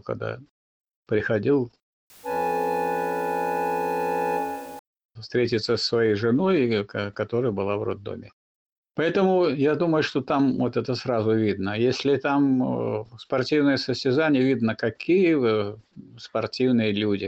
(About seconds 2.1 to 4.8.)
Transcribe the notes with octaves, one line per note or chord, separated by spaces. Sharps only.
F2 C#4 B4 G#5 A5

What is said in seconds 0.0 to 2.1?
когда приходил